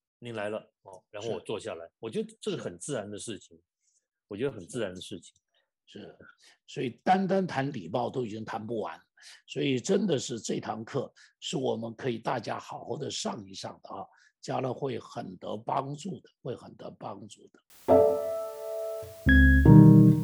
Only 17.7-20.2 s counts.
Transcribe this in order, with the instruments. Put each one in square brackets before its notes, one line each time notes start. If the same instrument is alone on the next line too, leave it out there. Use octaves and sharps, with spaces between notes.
[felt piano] A4 D5 E5
[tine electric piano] C#2 C4 G#6
[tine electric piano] B2 E3 G3 [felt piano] D#3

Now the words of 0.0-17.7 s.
您来了哦，然后我坐下来。我觉得这是很自然的事情，我觉得很自然的事情。是，所以单单谈礼貌都已经谈不完，所以真的是这堂课是我们可以大家好好的上一上的啊。将来会很得帮助的，会很得帮助的。